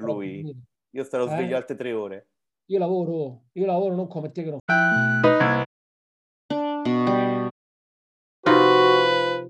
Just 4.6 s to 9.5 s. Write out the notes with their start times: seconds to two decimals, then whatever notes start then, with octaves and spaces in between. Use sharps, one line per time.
4.69 F3 E4 G5 F#6
4.92 B2 A3
5.24 D#4 B4 D#5
5.40 C2 A#3 E6 G#6
6.50 D4
6.85 B2
7.07 G3
8.46 C3 F3 D#4 F4 F#4 B4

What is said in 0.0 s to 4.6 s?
lui. Io starò sveglio eh? altre tre ore. Io lavoro, io lavoro non come te che non